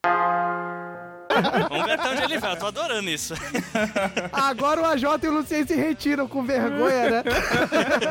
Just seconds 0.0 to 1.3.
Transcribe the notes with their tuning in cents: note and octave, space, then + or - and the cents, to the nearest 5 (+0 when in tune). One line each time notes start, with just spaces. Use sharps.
F3 +0 G#4 +0 F5 +0